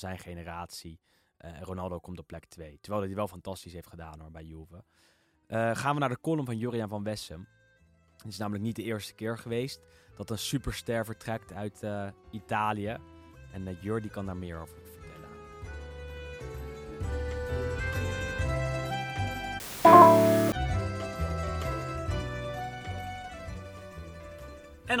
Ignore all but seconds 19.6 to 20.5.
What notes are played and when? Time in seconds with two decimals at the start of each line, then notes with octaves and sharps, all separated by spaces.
19.84 A2 F#3 A3 D4 E4
19.93 F4
20.02 E4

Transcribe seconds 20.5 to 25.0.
En